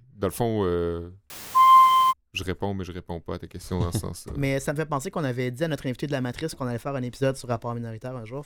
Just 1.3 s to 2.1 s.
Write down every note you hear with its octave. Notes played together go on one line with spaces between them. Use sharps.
C6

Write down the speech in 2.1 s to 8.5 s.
je réponds, mais je réponds pas à ta question dans ce sens-là. Mais ça me fait penser qu'on avait dit à notre invité de la matrice qu'on allait faire un épisode sur rapport minoritaire un jour.